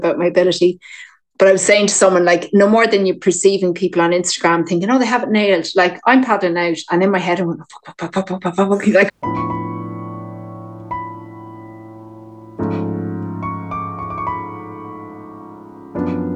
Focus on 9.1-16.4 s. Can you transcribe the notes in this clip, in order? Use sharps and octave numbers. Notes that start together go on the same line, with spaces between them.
A2 F3 B3 D4 B5
C#6
B5
B5
G#2 F3 A3 C#4
C#6
D6
C#6
D6
C#6
B5
F#2 F3 B3 D4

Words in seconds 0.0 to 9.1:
about my ability. But i was saying to someone like no more than you perceiving people on instagram thinking oh they have it nailed like i'm paddling out and in my head i'm going fuck, fuck, fuck, fuck, like